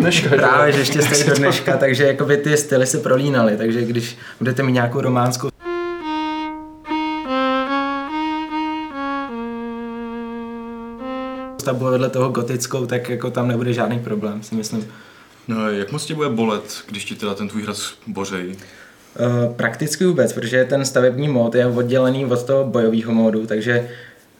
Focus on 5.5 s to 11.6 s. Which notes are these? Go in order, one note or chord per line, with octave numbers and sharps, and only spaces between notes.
F4
D#4
D#4
C4
C#4
D#4
D#4
C#4
A#3
C4